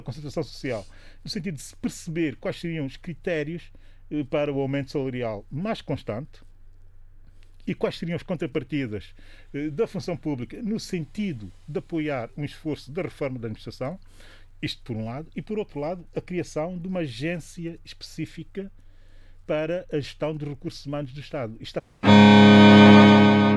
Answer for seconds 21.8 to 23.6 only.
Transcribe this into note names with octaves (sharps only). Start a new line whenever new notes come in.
G#2 C#3 D#4